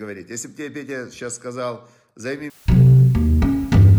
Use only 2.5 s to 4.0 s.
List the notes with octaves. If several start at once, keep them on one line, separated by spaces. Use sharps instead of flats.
C3 F#3
D#2
C#4
E2 G2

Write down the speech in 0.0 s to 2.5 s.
говорит? Если бы тебе Петя сейчас сказал, займи